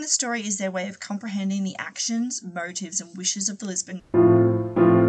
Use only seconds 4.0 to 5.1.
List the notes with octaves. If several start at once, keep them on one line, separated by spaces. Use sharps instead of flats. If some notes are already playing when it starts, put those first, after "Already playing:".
A2 F3 C4 F4
A2 F3 C4 F4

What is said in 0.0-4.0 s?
the story is their way of comprehending the actions, motives, and wishes of the Lisbon